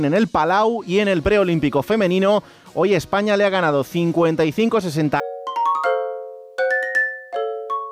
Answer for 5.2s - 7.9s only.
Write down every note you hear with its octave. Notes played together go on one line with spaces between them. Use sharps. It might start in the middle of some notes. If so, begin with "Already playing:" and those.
Already playing: A#4 C#5 F#5
C6
A#5
C#6
D#6
A4 C5 F5 F6
C5 F#5 F#6
A6
A#6
A6
A4 C#5 F5
C#6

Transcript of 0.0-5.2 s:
en el Palau y en el preolímpico femenino. Hoy España le ha ganado 55-60